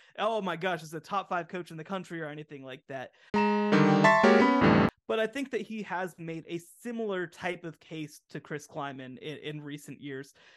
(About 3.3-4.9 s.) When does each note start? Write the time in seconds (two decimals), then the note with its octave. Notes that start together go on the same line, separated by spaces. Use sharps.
3.34 G#3 A#5 E7
3.72 D3 D#3 G3 G4
4.04 E5 A5 C6 C#6 A6 B6
4.23 G#3 A#3 F#4 G4 A#4 C#5
4.40 B3 C#4 B5
4.61 A1 F2 D3 E3 G3 A3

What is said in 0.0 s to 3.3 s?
oh my gosh, is a top five coach in the country or anything like that.